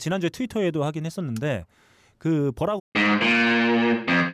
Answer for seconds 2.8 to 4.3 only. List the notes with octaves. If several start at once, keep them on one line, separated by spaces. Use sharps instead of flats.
G#2
A#2
F2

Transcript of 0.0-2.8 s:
지난주에 트위터에도 하긴 했었는데 그 버락